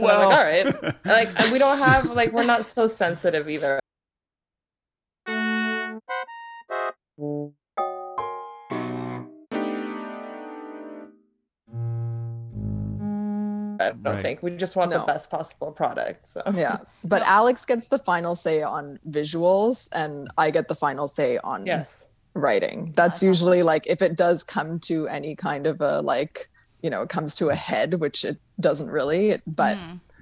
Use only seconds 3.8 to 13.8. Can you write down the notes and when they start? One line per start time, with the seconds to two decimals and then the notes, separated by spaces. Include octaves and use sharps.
5.27 A3 F#4
6.09 C5 F#5 B5 C6
6.28 A#5
6.70 F#4 G#4 C5 D#5 E5
7.20 D3
7.77 F#4 C#5 D#5 F#5 G5 D#6
8.18 A#4 G#5 C6
8.71 B2 F#3 D#4 F#4 G4 D#5 E5
9.51 A3 B3 D4 D#4 G4
11.70 A#2
12.53 G#1
13.01 G#3